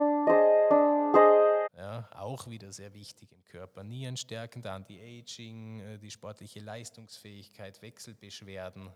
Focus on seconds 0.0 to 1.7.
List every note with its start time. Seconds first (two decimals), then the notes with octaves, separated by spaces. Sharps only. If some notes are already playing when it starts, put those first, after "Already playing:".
Already playing: D4
0.27 G#4 C5 D#5
0.71 D4
1.14 G#4 C5 D#5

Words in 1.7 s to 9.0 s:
Ja, auch wieder sehr wichtig im Körper. Nierenstärkend, Anti-Aging, äh, die sportliche Leistungsfähigkeit, Wechselbeschwerden.